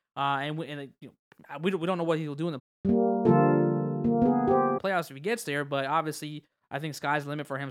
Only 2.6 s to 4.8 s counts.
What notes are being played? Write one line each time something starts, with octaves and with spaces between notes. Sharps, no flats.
G3 A#3
D3 F3 G3 A#3 F4 A4
A#3
B3 G#4
G4 C5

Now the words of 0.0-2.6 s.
uh, and we, and you know, we we don't know what he'll do in the